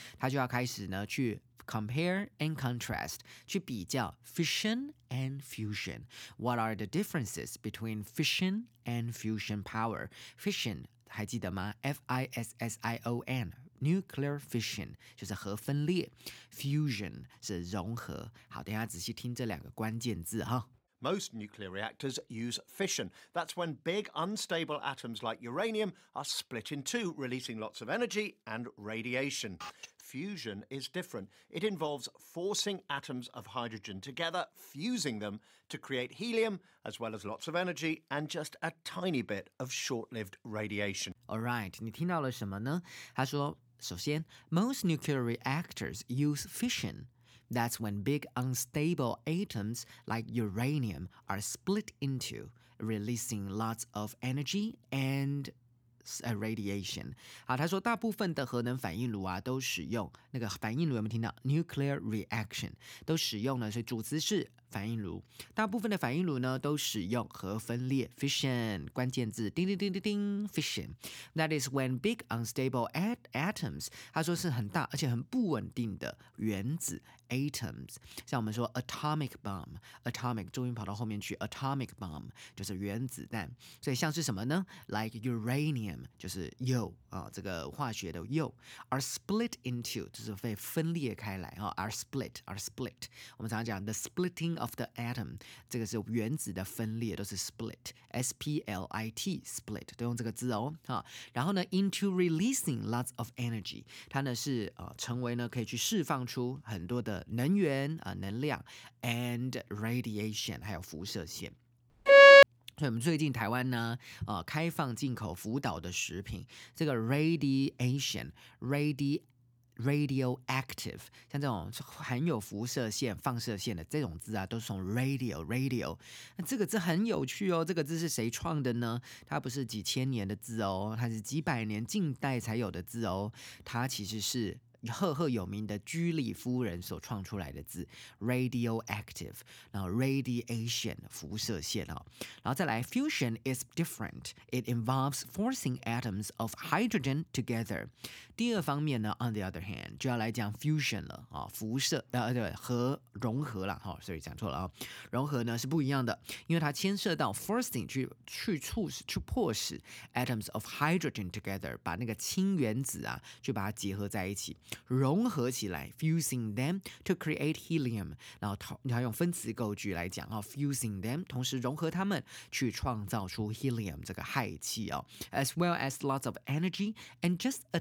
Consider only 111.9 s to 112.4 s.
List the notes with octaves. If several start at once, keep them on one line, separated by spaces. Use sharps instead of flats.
C#5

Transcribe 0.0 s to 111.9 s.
他就要开始呢去 compare and contrast，去比较 fission and fusion。What are the differences between fission and fusion power? Fission 还记得吗？F I S S I O N。Nuclear fission 就是核分裂，fusion 是融合。好，等一下仔细听这两个关键字哈。Most nuclear reactors use fission. That's when big, unstable atoms like uranium are split in two, releasing lots of energy and radiation. Fusion is different. It involves forcing atoms of hydrogen together, fusing them to create helium, as well as lots of energy and just a tiny bit of short lived radiation. All right，你听到了什么呢？他说， 首先，most nuclear reactors use fission. That's when big unstable atoms like uranium are split into, releasing lots of energy and 呃 radiation。好，他说大部分的核能反应炉啊都使用那个反应炉有没有听到 nuclear reaction 都使用呢？所以主词是反应炉，大部分的反应炉呢都使用核分裂 fission 关键字叮叮叮叮叮 fission。That is when big unstable at atoms，他说是很大而且很不稳定的原子 atoms，像我们说 atomic bomb，atomic 重音跑到后面去，atomic bomb 就是原子弹，所以像是什么呢？Like uranium 就是铀啊，这个化学的铀，are split into 就是被分裂开来啊，are split are split。我们常常讲 the splitting of the atom，这个是原子的分裂，都是 split，s p l i t split 都用这个字哦啊。然后呢，into releasing lots of energy，它呢是呃成为呢可以去释放出很多的能源啊、能量，and radiation 还有辐射线。